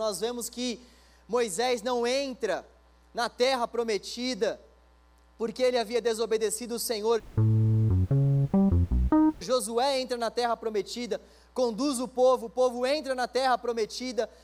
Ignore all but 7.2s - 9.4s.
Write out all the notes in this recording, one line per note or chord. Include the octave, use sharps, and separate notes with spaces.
A2
F#2
C#3
G3
F2
B1
D#4